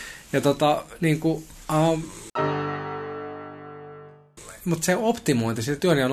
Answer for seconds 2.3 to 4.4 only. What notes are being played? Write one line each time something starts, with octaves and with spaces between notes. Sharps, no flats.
G1 D3 G4 D#5 A#5 E6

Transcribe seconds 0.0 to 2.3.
Ja tota, niin kuin, um,